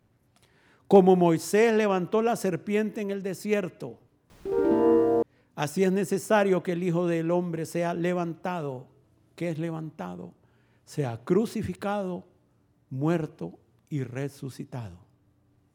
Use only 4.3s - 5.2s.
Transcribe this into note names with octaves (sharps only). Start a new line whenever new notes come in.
G4
A#4
D4
E4
A#3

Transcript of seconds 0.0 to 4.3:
Como Moisés levantó la serpiente en el desierto,